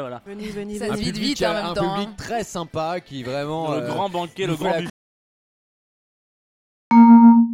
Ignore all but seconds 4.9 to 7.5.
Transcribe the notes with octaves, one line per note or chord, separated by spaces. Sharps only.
A#3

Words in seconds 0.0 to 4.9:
Voilà. Venez, venez, Ça se vide public, vite en même un temps, public hein. très sympa qui vraiment le euh, grand banquet, le grand la buffet.